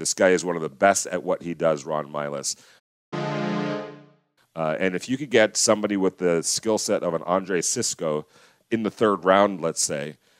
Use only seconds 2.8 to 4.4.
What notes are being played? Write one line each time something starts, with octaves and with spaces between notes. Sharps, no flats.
D3 F3 G#3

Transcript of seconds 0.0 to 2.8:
This guy is one of the best at what he does, Ron Milus.